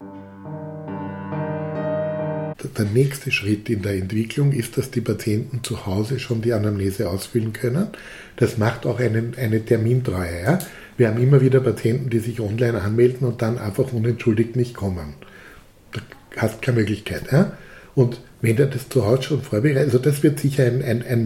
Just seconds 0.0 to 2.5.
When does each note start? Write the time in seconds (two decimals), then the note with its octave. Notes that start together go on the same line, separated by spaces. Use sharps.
0.01 G2
0.45 D#3
0.88 G2
1.32 D#3
1.75 G2 D#5
2.19 D#3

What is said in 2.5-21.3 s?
der nächste Schritt in der Entwicklung ist, dass die Patienten zu Hause schon die Anamnese ausfüllen können. Das macht auch einen, eine Termintreue. Ja? Wir haben immer wieder Patienten, die sich online anmelden und dann einfach unentschuldigt nicht kommen. Da hast keine Möglichkeit. Ja? Und wenn der das zu Hause schon vorbereitet, also das wird sicher ein, ein, ein